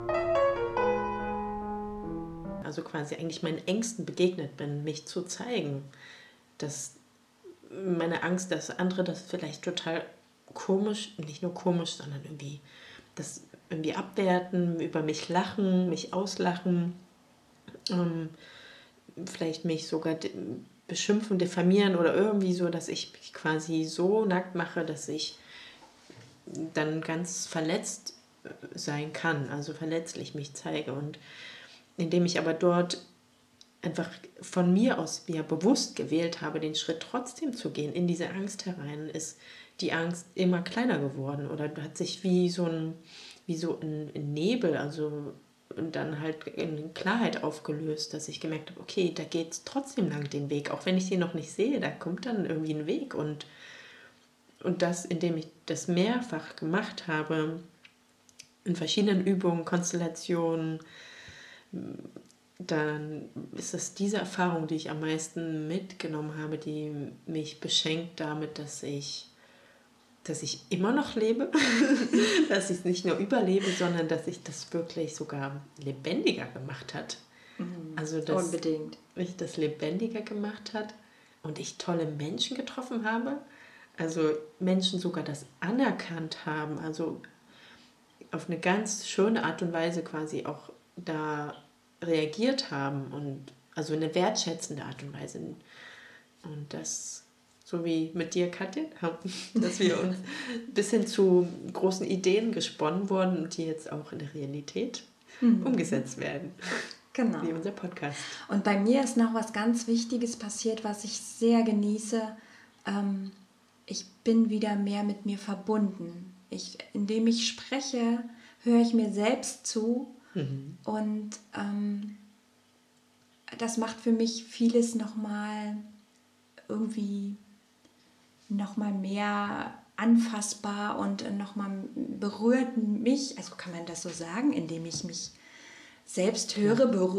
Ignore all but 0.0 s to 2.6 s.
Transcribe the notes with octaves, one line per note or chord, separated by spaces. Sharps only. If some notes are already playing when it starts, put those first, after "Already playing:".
Already playing: A#2
D#5
E5
A#2 C#5
A#4
G#3 B4
G#3
G#3
E3
G3